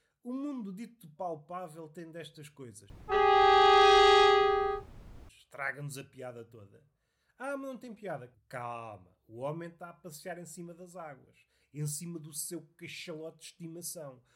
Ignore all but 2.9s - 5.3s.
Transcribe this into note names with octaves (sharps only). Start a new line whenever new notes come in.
G4 G#4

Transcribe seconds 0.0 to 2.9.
O mundo dito palpável tem destas coisas.